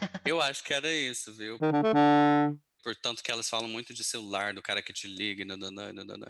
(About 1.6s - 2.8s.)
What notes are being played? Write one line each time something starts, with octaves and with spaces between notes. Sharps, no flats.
D#3
D3
A3
D3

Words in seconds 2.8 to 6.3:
Portanto que elas falam muito de celular, do cara que te liga, nananã, nananã.